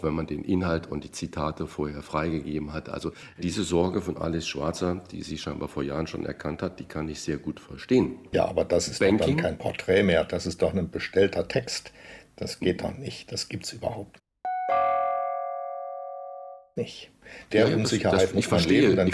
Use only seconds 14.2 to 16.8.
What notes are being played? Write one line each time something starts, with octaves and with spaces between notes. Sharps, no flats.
F#5
C#5 F5 F#5 D6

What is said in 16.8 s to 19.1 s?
nicht. Der ja, Unsicherheit das, das, muss ich verstehe, leben. Dann ich